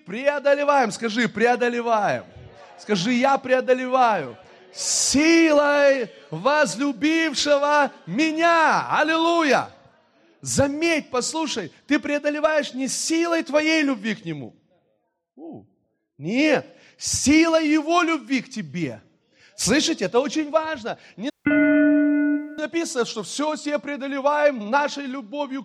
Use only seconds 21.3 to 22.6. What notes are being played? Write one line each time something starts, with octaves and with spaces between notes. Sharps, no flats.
D4 D#5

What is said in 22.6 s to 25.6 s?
написано, что все все преодолеваем нашей любовью